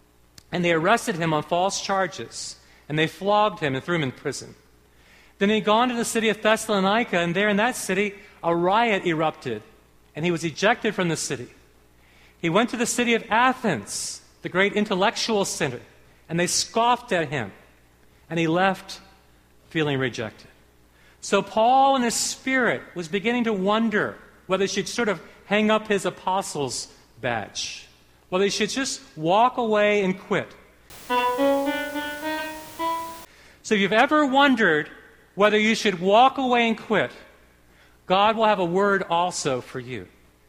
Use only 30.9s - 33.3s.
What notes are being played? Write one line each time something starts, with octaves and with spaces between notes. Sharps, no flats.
B3
C#4
D4
D4
D#4
E4